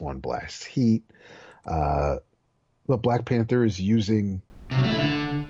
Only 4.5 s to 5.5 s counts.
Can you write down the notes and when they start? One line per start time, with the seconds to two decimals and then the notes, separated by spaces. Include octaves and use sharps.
4.71 C3
4.78 F#3
4.84 A3
4.90 E4
4.97 D3